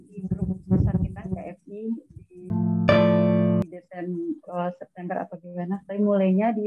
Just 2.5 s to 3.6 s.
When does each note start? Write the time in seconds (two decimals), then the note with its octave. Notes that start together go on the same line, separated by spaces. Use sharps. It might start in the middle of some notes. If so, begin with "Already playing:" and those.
Already playing: A2 F3 A3
2.89 A2 F3 A3 D5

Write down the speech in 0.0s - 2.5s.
di grup besar kita KFI di